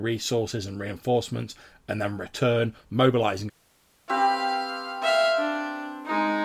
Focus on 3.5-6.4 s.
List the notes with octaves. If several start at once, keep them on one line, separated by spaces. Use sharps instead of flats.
C4 G4 B4 F5
E5 F5
D4
G#3 D#4